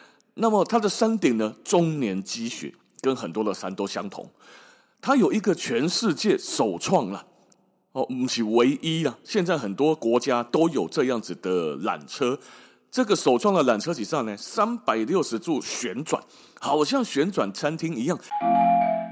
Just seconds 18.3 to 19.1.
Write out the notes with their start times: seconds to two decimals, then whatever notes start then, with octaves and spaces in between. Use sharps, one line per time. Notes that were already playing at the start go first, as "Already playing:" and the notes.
18.31 G#5
18.41 F3 A3 C4 E4 F5
18.55 G#5
18.61 F5
18.81 E5